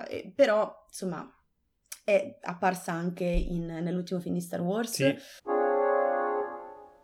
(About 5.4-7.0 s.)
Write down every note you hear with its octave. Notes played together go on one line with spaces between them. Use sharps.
C4 D4 F4 G#4 C#5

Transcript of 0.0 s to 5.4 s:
eh, però insomma è apparsa anche in, nell'ultimo film di Star Wars, sì.